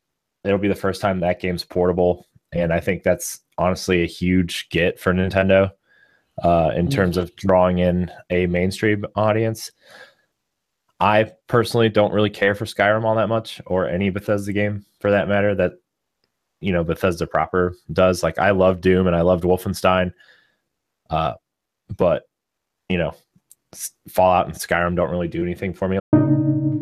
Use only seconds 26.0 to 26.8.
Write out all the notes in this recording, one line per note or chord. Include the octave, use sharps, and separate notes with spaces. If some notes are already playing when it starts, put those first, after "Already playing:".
A#2 C#3 D4 D#4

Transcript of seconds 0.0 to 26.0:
it'll be the first time that game's portable, and I think that's honestly a huge get for Nintendo uh, in terms of drawing in a mainstream audience. I personally don't really care for Skyrim all that much, or any Bethesda game for that matter. That you know Bethesda proper does. Like I love Doom and I loved Wolfenstein, uh, but you know Fallout and Skyrim don't really do anything for me.